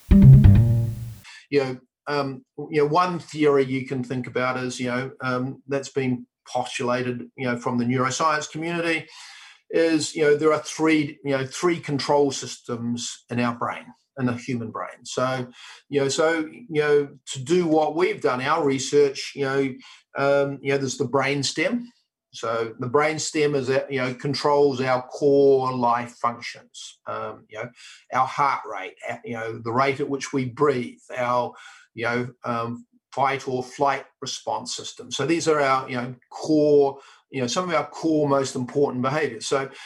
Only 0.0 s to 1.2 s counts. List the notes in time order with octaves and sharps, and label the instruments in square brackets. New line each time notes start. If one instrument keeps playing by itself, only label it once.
[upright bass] G3
C3
G#3
G2
A#2